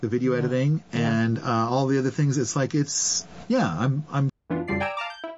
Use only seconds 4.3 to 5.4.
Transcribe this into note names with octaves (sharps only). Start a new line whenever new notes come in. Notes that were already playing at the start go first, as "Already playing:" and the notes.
F#2 E3 B3 D4 F4
F#2 C#3 F3 G3 D5 C7
D5 G5 G#5 A#5 E6 D7
F5 A5 A#5 D6
G6
E4